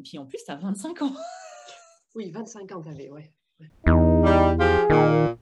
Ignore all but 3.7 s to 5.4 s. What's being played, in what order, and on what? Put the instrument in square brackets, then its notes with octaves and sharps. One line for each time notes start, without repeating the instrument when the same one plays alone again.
[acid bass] E2 [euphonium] D#4
[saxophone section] G3
[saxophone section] F3 F4 G4 [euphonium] G#4
[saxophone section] A#2 [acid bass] D#3